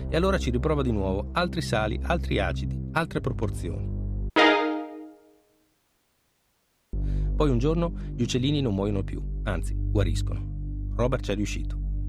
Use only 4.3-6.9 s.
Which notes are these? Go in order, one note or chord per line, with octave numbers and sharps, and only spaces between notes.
D#4 G#4 A#4 D#5 F5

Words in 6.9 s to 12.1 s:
Poi un giorno gli uccellini non muoiono più, anzi guariscono. Robert ci è riuscito.